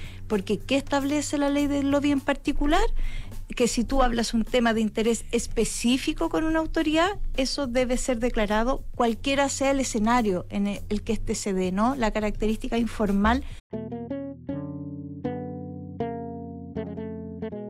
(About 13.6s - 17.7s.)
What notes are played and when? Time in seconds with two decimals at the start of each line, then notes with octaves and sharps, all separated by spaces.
13.73 E2 B2 A3
13.92 A#3
14.10 C#4
14.49 F#2 D3 C#4
15.24 F#2 D3 B3
16.00 F2 C#3 A#3
16.75 F2 C#3 A3
16.86 G#3
16.97 A3
17.42 A3
17.52 B2 G#3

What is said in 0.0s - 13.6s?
Porque ¿qué establece la ley del lobby en particular? Que si tú hablas un tema de interés específico con una autoridad, eso debe ser declarado cualquiera sea el escenario en el, que este se dé, ¿no? La característica informal